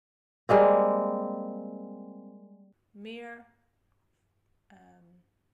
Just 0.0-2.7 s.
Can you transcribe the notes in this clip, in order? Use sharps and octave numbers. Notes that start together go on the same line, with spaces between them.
G3 G#3 A#3 C4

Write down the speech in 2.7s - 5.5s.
meer ehm,